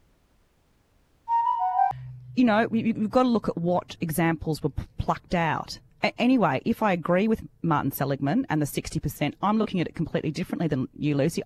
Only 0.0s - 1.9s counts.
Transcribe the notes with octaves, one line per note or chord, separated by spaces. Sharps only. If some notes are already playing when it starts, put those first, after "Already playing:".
A#5
B5
F#5
G5